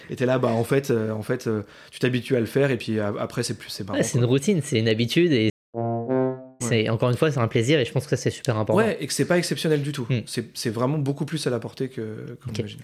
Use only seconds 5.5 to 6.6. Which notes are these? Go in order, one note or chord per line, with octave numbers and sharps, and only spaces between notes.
A#2
C3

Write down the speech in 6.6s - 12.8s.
c'est encore une fois c'est un plaisir et je pense que ça c'est super important. Ouais, et que c'est pas exceptionnel du tout. Hmm. C'est c'est vraiment beaucoup plus à la portée que quoi.